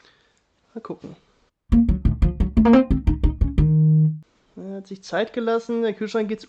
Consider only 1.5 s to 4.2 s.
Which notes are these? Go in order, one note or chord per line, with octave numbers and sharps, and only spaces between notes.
A#3
F#3
A2
F3
F#3
A3
A#3
C4
C4
D#4
D#4
C#4
D#3